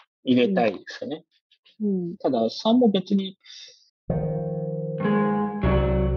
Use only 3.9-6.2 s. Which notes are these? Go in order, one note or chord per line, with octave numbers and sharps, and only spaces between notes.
D#3 F3
G2 G#3
C2 D3 F#3 C4 F#4 D5